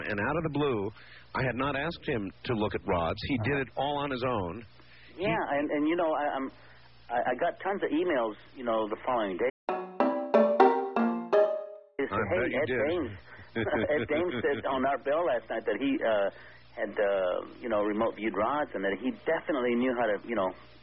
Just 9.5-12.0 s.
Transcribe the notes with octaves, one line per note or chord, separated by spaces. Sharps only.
F#3
C4 E4 D5
A3 D5
C4 G4 A#4
F3 A#3
G#4 D5 D#5